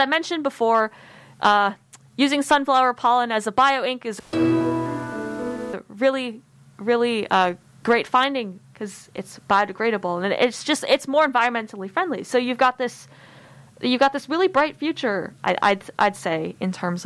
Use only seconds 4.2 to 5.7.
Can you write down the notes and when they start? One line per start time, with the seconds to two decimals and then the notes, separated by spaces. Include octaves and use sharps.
4.33 B2 E4 E5
4.60 B2
4.86 D4
5.12 A3
5.39 B3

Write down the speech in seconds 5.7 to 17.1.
a really, really uh, great finding because it's biodegradable and it's just it's more environmentally friendly. So you've got this, you've got this really bright future. I, I'd I'd say in terms